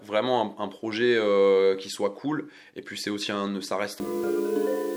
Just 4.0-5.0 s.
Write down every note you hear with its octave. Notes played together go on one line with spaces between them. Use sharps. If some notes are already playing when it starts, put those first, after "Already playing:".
Already playing: G#3 D4 F4 A4
G#3 G#4
A4
D4
C5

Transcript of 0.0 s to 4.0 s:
vraiment un, un projet euh, qui soit cool et puis c'est aussi un ça reste